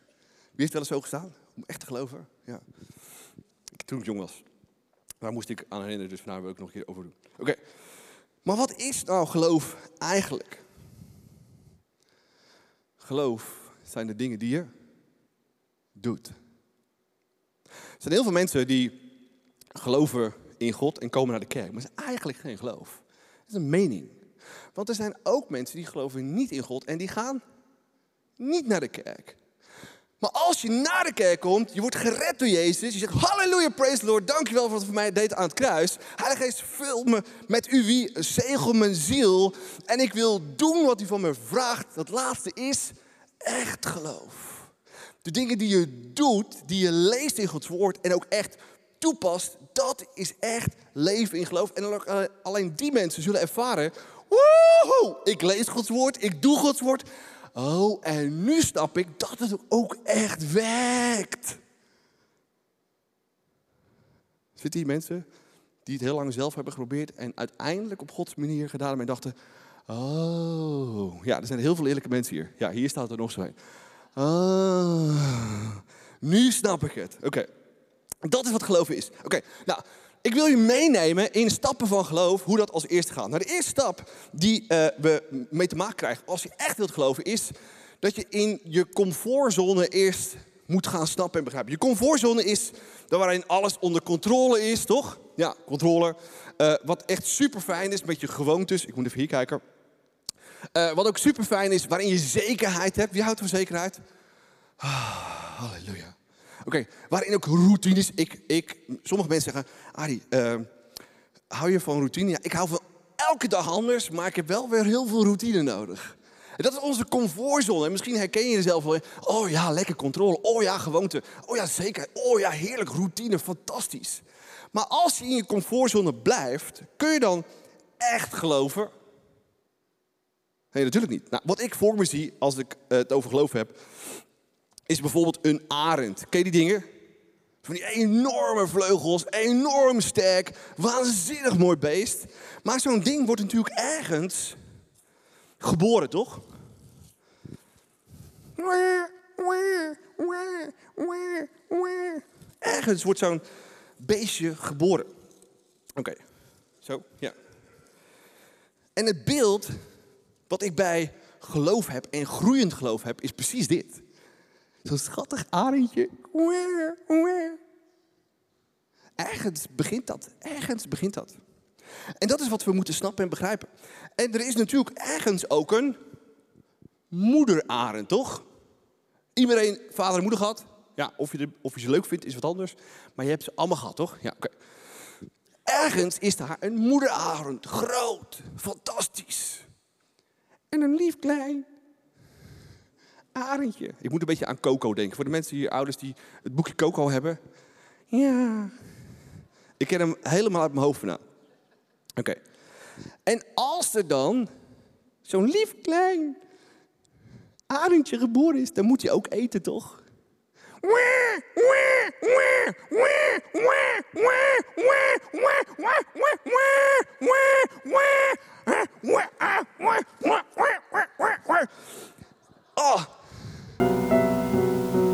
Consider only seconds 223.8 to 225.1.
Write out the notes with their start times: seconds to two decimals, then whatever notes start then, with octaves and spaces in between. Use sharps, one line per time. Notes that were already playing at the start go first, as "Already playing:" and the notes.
Already playing: C2 B2 F#3 B3 F5
224.11 C2 B2 F#3 B3 E5
224.53 C2 B2 F#3 B3
224.94 B2 F#3 B3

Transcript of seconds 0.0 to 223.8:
Wie heeft wel eens zo gestaan? Om echt te geloven? Ja. Toen ik jong was. Daar moest ik aan herinneren, dus vandaar wil ik nog een keer over doen. Oké. Maar wat is nou geloof eigenlijk? Geloof zijn de dingen die je doet. Er zijn heel veel mensen die geloven in God en komen naar de kerk. Maar het is eigenlijk geen geloof. Het is een mening. Want er zijn ook mensen die geloven niet in God en die gaan niet naar de kerk. Maar als je naar de kerk komt, je wordt gered door Jezus. Je zegt, halleluja, praise the Lord, dankjewel voor wat u voor mij deed aan het kruis. Heilige Geest, vul me met u wie, zegel mijn ziel. En ik wil doen wat u van me vraagt. Dat laatste is echt geloof. De dingen die je doet, die je leest in Gods woord en ook echt toepast, dat is echt leven in geloof. En alleen die mensen zullen ervaren, woehoe, ik lees Gods woord, ik doe Gods woord. Oh, en nu snap ik dat het ook echt werkt. Zitten hier mensen die het heel lang zelf hebben geprobeerd en uiteindelijk op Gods manier gedaan hebben en dachten, oh, ja, er zijn heel veel eerlijke mensen hier. Ja, hier staat er nog zo. Oh, nu snap ik het. Oké, dat is wat geloof is. Oké, nou, ik wil je meenemen in stappen van geloof, hoe dat als eerste gaat. Nou, de eerste stap die uh, we mee te maken krijgen als je echt wilt geloven, is dat je in je comfortzone eerst moet gaan snappen en begrijpen. Je comfortzone is daar waarin alles onder controle is, toch? Ja, controle. Uh, wat echt super fijn is met je gewoontes. Ik moet even hier kijken. Uh, wat ook super fijn is, waarin je zekerheid hebt. Wie houdt van zekerheid? Ah, halleluja. Oké, waarin ook routines. Ik, ik, sommige mensen zeggen, Ari, uh, hou je van routine? Ja, ik hou van elke dag anders, maar ik heb wel weer heel veel routine nodig. En dat is onze comfortzone. En misschien herken je jezelf wel. Oh ja, lekker controle. Oh ja, gewoonte. Oh ja, zeker. Oh ja, heerlijk. Routine, fantastisch. Maar als je in je comfortzone blijft, kun je dan echt geloven? Nee, natuurlijk niet. Nou, wat ik voor me zie als ik het over geloof heb, is bijvoorbeeld een arend. Ken je die dingen? Van die enorme vleugels, enorm sterk, waanzinnig mooi beest. Maar zo'n ding wordt natuurlijk ergens geboren, toch? Ergens wordt zo'n beestje geboren. Oké, zo, ja. En het beeld wat ik bij geloof heb en groeiend geloof heb, is precies dit. Zo'n schattig arendje. Ergens begint dat. Ergens begint dat. En dat is wat we moeten snappen en begrijpen. En er is natuurlijk ergens ook een moederarend, toch? Iedereen vader en moeder gehad. Ja, of je, of je ze leuk vindt is wat anders. Maar je hebt ze allemaal gehad, toch? Ja, oké. Ergens is daar een moederarend. Groot. Fantastisch. En een lief klein arendje. Ik moet een beetje aan Coco denken. Voor de mensen hier, ouders die het boekje Coco hebben. Ja. Ik ken hem helemaal uit mijn hoofd vandaan. Oké. En als er dan zo'n lief klein arendje geboren is, dan moet hij ook eten, toch? Oh,